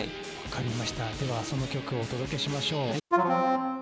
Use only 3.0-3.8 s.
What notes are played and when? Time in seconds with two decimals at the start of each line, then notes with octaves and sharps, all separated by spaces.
3.12 F4
3.18 F#3
3.23 F3
3.28 C4